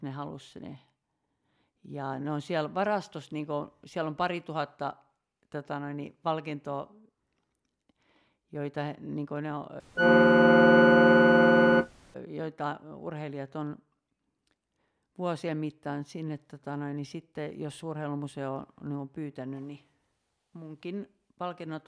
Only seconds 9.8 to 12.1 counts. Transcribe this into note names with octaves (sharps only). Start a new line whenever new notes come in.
D#2 F3 F#6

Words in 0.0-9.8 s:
ne halus ne. Ja ne on siellä varastossa, niin kuin, siellä on pari tuhatta tota noin, palkintoa, joita, niin ne on,